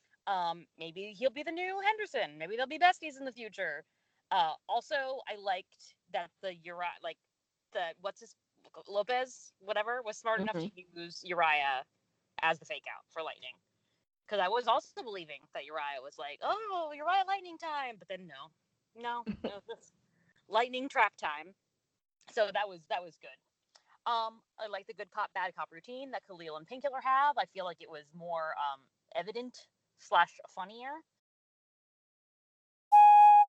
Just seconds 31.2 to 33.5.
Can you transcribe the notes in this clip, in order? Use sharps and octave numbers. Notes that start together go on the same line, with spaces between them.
G#5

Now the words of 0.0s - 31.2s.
Um, maybe he'll be the new Henderson. Maybe they'll be besties in the future. Uh, also, I liked that the Uriah, like the what's his Lopez, whatever, was smart enough to use Uriah as the fake out for Lightning. Because I was also believing that Uriah was like, oh, Uriah Lightning time, but then no, no, no, Lightning trap time. So that was that was good. Um, I like the good cop bad cop routine that Khalil and Painkiller have. I feel like it was more um, evident slash funnier